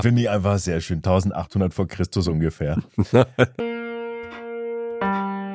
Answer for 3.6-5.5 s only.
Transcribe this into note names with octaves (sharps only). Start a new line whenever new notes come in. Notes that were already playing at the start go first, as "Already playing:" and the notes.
Already playing: A#3
G3